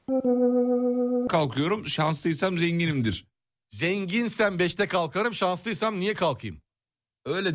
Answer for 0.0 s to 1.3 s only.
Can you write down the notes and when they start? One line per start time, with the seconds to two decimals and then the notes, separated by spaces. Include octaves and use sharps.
0.08 C4
0.24 B3